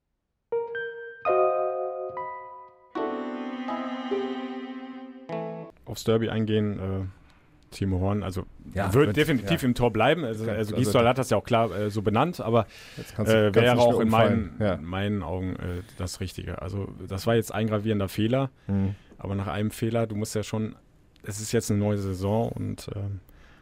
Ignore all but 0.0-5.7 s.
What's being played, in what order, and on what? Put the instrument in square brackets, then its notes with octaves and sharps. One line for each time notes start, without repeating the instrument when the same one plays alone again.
[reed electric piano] A#4
G6
F#4 C5 D#5 F5 D#6
B5
[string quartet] B3 C4 [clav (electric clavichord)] D4 F#4 [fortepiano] E4 A4
[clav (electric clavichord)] E4 D#5 [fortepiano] G#5
[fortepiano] G4
[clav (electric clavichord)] E3 A3